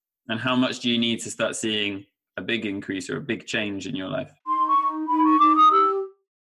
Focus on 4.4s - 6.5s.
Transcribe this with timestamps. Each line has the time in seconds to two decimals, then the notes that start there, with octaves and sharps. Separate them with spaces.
4.47 D#4 C6
4.68 C#6
4.78 D#4
5.09 D#4 B5
5.25 C#6
5.40 D#4 D6
5.55 D#6
5.71 G4 E6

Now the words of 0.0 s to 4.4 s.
And how much do you need to start seeing a big increase or a big change in your life?